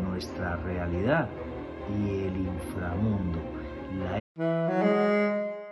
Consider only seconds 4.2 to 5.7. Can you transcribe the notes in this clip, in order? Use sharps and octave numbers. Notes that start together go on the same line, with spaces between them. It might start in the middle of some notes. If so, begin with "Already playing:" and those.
E3
F#3
G#3